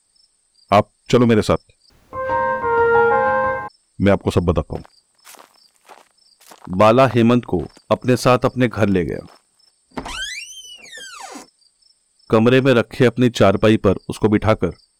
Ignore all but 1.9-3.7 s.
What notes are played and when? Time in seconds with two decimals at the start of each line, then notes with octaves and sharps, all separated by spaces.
2.13 C5 C6
2.29 A#5
2.62 A#4 C6
2.78 A#5
2.94 G#5
3.11 C5 G#5
3.27 A#5
3.44 C6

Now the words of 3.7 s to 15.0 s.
मैं आपको सब बताता हूँ। बाला हेमंत को अपने साथ अपने घर ले गया। कमरे में रखे अपनी चारपाई पर उसको बिठाकर